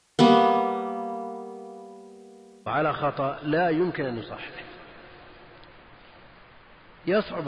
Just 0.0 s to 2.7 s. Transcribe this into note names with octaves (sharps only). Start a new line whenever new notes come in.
G3 A#3 B3